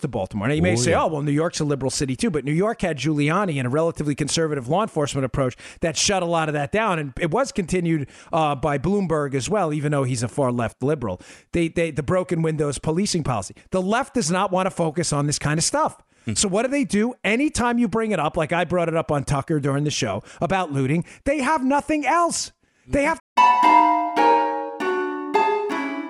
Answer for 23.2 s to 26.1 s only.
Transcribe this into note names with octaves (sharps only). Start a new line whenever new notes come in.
F#5 A5 B5
D#4 F5 A5 B5
D#4 A#4 C#5 G#5
D4 F#4
G#4 A5
C#4 D4 E4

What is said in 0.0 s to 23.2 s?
to Baltimore. Now, you may Oh, say, yeah. oh, well, New York's a liberal city too, but New York had Giuliani and a relatively conservative law enforcement approach that shut a lot of that down. And it was continued uh, by Bloomberg as well, even though he's a far left liberal. They, they, the broken windows policing policy. The left does not want to focus on this kind of stuff. So what do they do? Anytime you bring it up, like I brought it up on Tucker during the show about looting, they have nothing else. They have